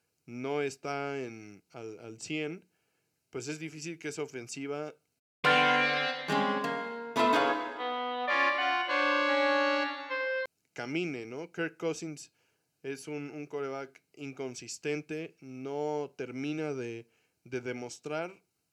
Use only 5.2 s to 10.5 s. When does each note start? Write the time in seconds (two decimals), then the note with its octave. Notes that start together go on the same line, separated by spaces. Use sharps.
5.45 D3 B3 C4 C6 F6 A6
6.28 G3 G#3 C4 C#4
6.64 A#3
7.16 A3 B3 D4 F4 A4 E5
7.33 D#4 G#4 B4 C#5 F5
7.78 B3
8.27 C#4 F4 D5
8.58 F4 F#5
8.88 D4 C5 C#5
9.28 C#4
10.10 C5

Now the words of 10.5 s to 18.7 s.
camine, ¿no? Kirk Cousins es un, un coreback inconsistente, no termina de, de demostrar